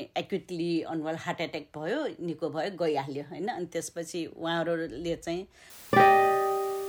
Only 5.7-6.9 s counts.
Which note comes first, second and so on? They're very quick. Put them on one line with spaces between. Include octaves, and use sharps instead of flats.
D5 G4 D#5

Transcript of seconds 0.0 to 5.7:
एक्युटली अनुहार हार्ट एट्याक भयो निको भयो गइहाल्यो होइन? अनि त्यसपछि उहाँहरूले चाहिँ